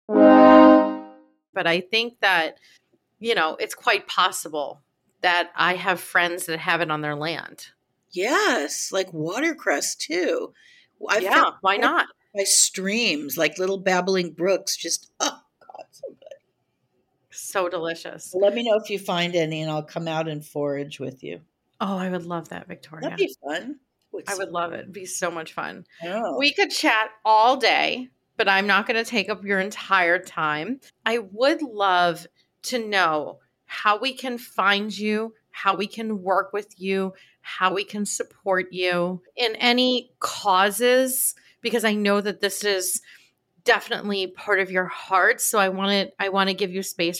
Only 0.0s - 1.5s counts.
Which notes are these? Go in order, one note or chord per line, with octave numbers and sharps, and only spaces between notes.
G#3 C4 D#4